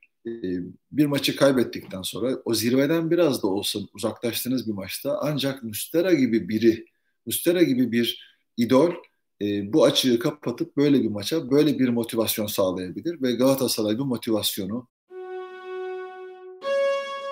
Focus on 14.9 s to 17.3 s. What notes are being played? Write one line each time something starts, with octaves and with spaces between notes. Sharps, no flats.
F#4
C#5